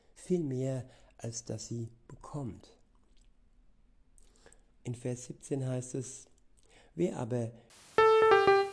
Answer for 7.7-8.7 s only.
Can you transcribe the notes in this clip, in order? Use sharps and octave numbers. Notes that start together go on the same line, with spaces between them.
A4
A4
G4
G4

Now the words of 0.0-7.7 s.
viel mehr, als dass sie bekommt. In Vers 17 heißt es, wer aber